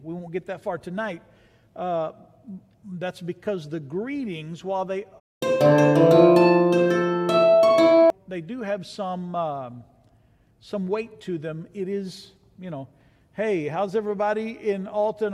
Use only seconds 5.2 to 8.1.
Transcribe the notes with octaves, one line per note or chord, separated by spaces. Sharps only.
C5
D3
C5
E3
F3
A5
C5
A4
E5
C#6
E4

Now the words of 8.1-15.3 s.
they do have some, um, some weight to them, it is, you know, hey, how's everybody in Alton?